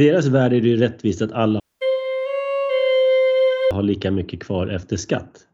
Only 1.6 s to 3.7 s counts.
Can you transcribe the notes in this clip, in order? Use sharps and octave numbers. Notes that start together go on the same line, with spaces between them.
C5
C#5
C5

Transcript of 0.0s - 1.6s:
deras värld är det ju rättvist att alla